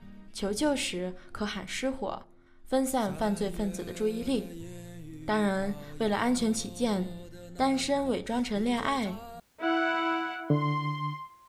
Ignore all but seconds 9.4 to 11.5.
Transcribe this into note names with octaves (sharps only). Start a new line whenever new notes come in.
E4 F#5
D3 C6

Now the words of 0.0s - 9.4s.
求救时可喊失火，分散犯罪分子的注意力。当然，为了安全起见，单身伪装成恋爱，